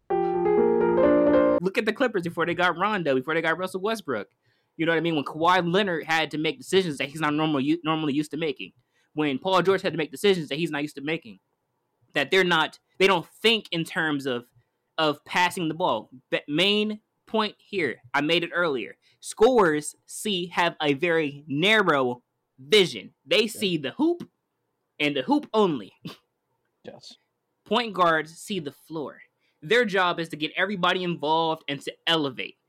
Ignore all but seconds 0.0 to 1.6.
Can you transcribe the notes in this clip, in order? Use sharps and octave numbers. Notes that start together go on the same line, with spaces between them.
F3 G4
F3
G#4
A#3
F3 A#4
C5
D4
D4
C5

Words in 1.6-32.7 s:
Look at the Clippers before they got Rondo, before they got Russell Westbrook. You know what I mean? When Kawhi Leonard had to make decisions that he's not normally normally used to making. When Paul George had to make decisions that he's not used to making. That they're not they don't think in terms of of passing the ball. But main point here, I made it earlier. Scorers see have a very narrow vision. They see the hoop and the hoop only. Yes. Point guards see the floor. Their job is to get everybody involved and to elevate.